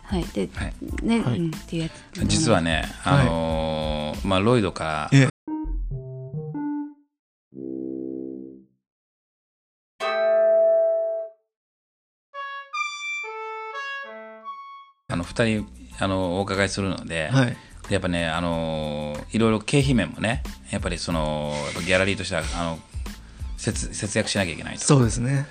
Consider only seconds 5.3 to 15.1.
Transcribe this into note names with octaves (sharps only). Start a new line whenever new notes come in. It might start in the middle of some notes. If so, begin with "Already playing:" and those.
D#4
F1
C3
D#3
D4
C2
A3 G4 D#6 E6
C#5
D6
A4
C#5
A3
C#6